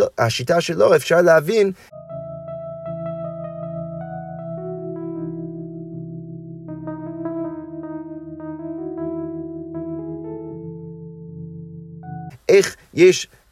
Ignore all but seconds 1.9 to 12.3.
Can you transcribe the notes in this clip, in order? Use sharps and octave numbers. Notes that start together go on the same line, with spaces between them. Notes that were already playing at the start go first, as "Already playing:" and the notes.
Already playing: E2 C#3 E3 D#5 E5
E2 C#3 E3 E5
E5
E2 C#3 E3 E5
E5
D#5
D#5
E2 C#3 E3 E5
F#5
C2 C3 E3 E5
F#4
E4
E4
C2 C3 E3 D#4
C2 C3 E3
C2 C3 E3 D#4
D#4
E4
E4
E2 D#3 D#4
E4
D#4
E2 D#3
D#4
E4
F#4
E2 D#3 E4
E2 D#3 E4
G#4
A4
F#2 C#3 E3
F#2 C#3 E3
F#2 C#3 E3 F#5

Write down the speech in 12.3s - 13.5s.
איך יש...